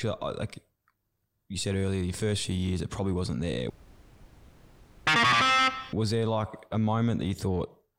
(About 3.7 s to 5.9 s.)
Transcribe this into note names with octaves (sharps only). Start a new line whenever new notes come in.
D#3
A#3
B2
A#2
C4